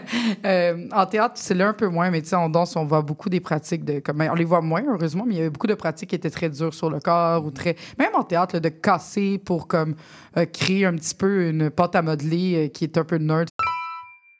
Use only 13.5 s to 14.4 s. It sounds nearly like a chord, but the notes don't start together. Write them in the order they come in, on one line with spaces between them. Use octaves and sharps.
E6 D7 B5